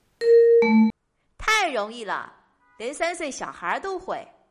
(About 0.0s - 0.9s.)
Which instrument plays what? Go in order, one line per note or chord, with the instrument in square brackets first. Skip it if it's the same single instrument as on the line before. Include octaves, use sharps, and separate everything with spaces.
[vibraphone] A#4
A3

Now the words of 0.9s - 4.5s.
？”“太容易了，连三岁小孩都会。